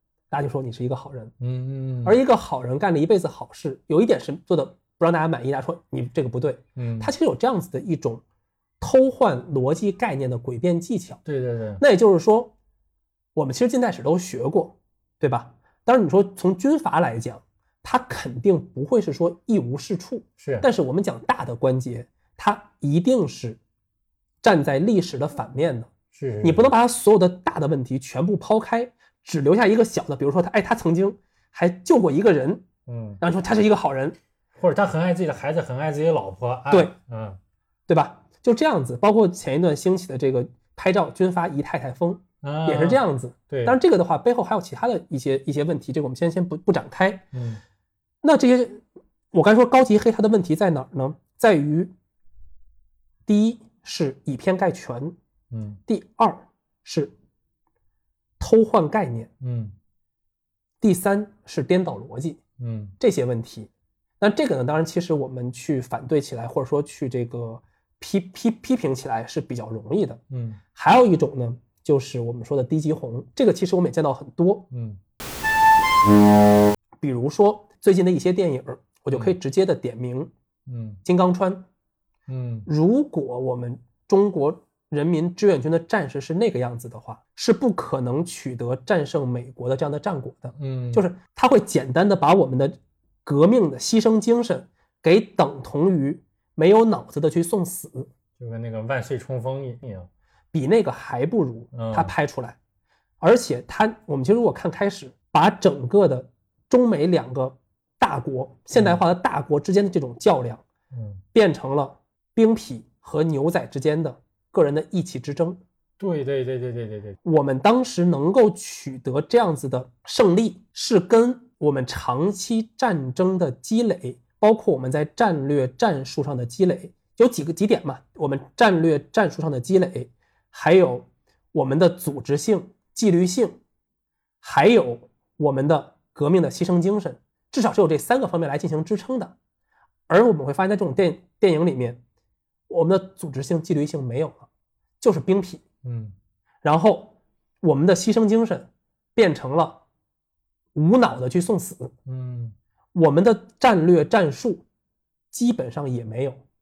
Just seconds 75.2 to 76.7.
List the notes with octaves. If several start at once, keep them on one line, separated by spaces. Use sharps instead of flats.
A5
C6
G#2